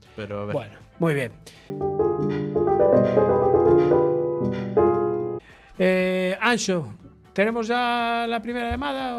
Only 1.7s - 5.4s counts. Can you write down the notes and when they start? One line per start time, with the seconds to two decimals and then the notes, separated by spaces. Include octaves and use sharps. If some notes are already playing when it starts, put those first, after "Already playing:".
Already playing: D3 G3 G4
1.81 G4
1.99 F4 G#4
2.18 D3 G3
2.55 F4 G#4
2.67 G4
2.79 B4 D5
2.92 B2 G3 C5 D#5
3.17 G#4 C5
3.29 G4 B4
3.42 G4
3.54 F4 G#4
3.66 D3 F3 F4 G#4
3.91 G4 B4
4.40 B2 G3
4.77 F4 G#4